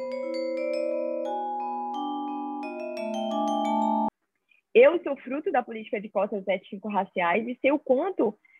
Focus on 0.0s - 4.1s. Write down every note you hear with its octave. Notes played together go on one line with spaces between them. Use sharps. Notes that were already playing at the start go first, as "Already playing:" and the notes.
Already playing: B3 C5
C#5
E4
C5
E4 D5
D#5
B3
F#4 G#5
B3
D4 G5
B3
F4 D#5
E5
A3 E5
G5
D4 G#5
G5
A3 A5
A#5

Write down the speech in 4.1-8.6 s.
Eu sou fruto da política de cotas étnico-raciais e sei o quanto